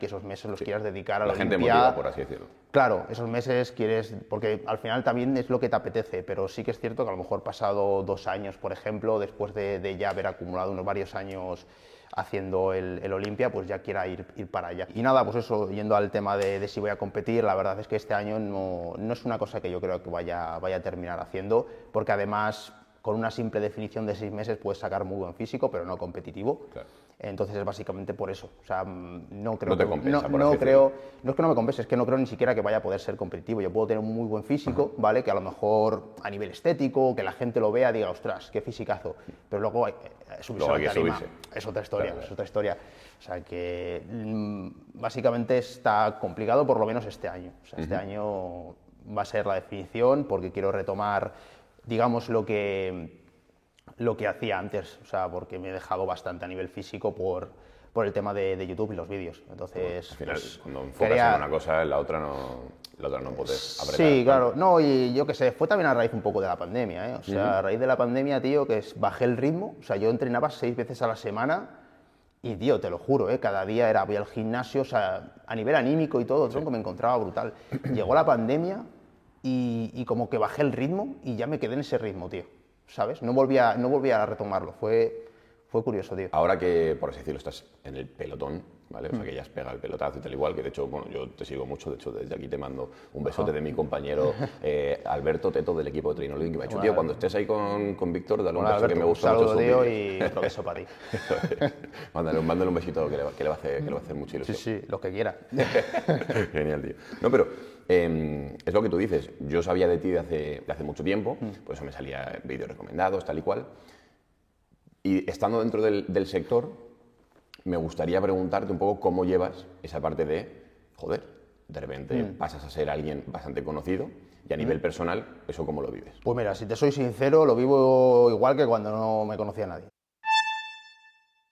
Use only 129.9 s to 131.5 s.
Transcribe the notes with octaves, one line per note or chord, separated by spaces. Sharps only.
A5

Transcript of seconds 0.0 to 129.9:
que esos meses los quieras dedicar a la, La gente Olimpia. motiva, por así decirlo. Claro, esos meses quieres, porque al final también es lo que te apetece, pero sí que es cierto que a lo mejor pasado dos años, por ejemplo, después de, de ya haber acumulado unos varios años haciendo el, el Olimpia, pues ya quiera ir, ir para allá. Y nada, pues eso, yendo al tema de, de si voy a competir, la verdad es que este año no, no es una cosa que yo creo que vaya, vaya a terminar haciendo, porque además con una simple definición de seis meses puedes sacar muy buen físico, pero no competitivo. Claro. Entonces es básicamente por eso. O sea, mm, no creo No te que- compensa, no- no así creo, no es que no me compense, es que no creo ni siquiera que vaya a poder ser competitivo. Yo puedo tener un muy buen físico, ¿vale? Que a lo mejor a nivel estético, que la gente lo vea, diga, ostras, qué fisicazo. Pero luego hay, eh, subirse Luego hay que subirse. es otra historia, Claro, es otra historia. O sea que mm, básicamente está complicado por lo menos este año. O sea, este año va a ser la definición porque quiero retomar, digamos, lo que lo que hacía antes, o sea, porque me he dejado bastante a nivel físico por, por el tema de, de YouTube y los vídeos. Entonces, Al final, pues, cuando enfocas quería- en una cosa, en la otra no, la otra no puedes apretar. Sí, claro. No, y yo qué sé, fue también a raíz un poco de la pandemia, ¿eh? O sea, a raíz de la pandemia, tío, que es, bajé el ritmo. O sea, yo entrenaba seis veces a la semana y, tío, te lo juro, ¿eh? Cada día era, voy al gimnasio, o sea, a nivel anímico y todo, tronco, me encontraba brutal. Llegó la pandemia y, y como que bajé el ritmo y ya me quedé en ese ritmo, tío. ¿Sabes? No volví a, no volví a retomarlo. Fue, fue curioso, tío. Ahora que, por así decirlo, estás en el pelotón, ¿vale? O sea, que ya has pegado el pelotazo y tal igual, que de hecho, bueno, yo te sigo mucho, de hecho, desde aquí te mando un besote de mi compañero eh, Alberto Teto del equipo de Trinoloding, que me ha dicho, tío, cuando estés ahí con, con Víctor, dale un Bueno, beso que Alberto, me un gusta mucho saludo, sus tío, vídeos". y progreso para ti. Eso es. mándale, mándale un besito que le, va- que le va a hacer, que le va a hacer mucha Sí, ilusión. sí, lo que quiera. Genial, tío. No, pero eh, es lo que tú dices. Yo sabía de ti de hace, de hace mucho tiempo, Mm. por eso me salía vídeos recomendados, tal y cual. Y estando dentro del, del sector, me gustaría preguntarte un poco cómo llevas esa parte de, joder, de repente Mm. pasas a ser alguien bastante conocido y a nivel personal, ¿eso cómo lo vives? Pues mira, si te soy sincero, lo vivo igual que cuando no me conocía nadie,